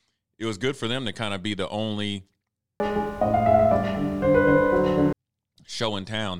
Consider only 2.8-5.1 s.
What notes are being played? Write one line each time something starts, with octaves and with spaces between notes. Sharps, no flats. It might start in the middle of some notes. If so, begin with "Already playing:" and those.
Already playing: G#3 D5
G#3
A2 D#5
F5
G#3 E5
F5
E5
G3 D5
D3
D3 C5
B4
D3 C5
F#3
D3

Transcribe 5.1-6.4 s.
show in town.